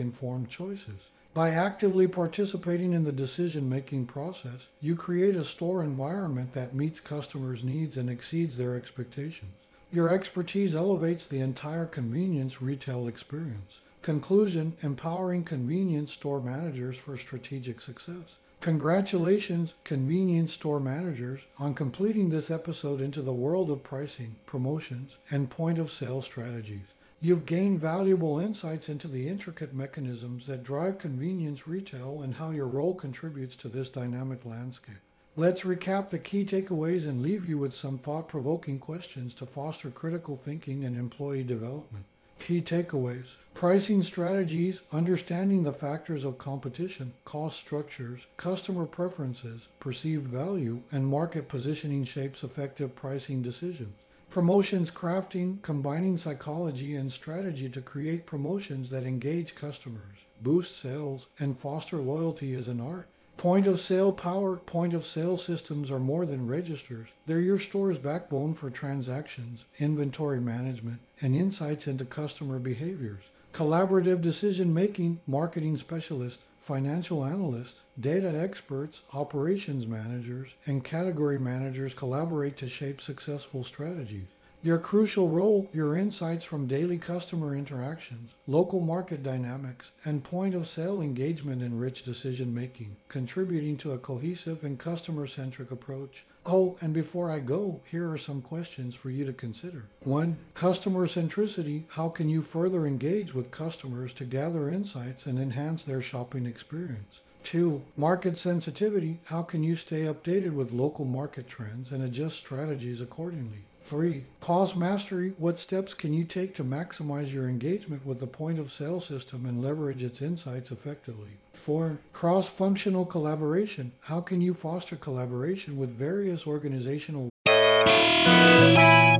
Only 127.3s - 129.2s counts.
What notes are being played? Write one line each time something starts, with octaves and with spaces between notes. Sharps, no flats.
A2 D#5
E4 F5
A2 D#3 F3 B3
A#2 E3 C#5
E4 G#5